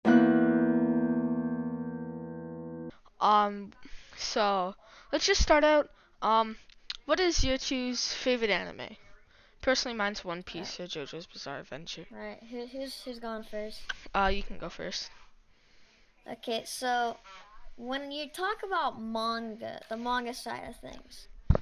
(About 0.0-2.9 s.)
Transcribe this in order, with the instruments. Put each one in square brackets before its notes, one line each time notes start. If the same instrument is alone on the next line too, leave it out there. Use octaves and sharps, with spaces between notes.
[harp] E2 A#3 E4 F#6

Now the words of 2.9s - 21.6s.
Um, so let's just start out. Um, what is your two's favorite anime? Personally, mine's One Piece or JoJo's Bizarre Adventure. Alright, who, who's who's going first? Uh, you can go first. Okay, so when you talk about manga, the manga side of things,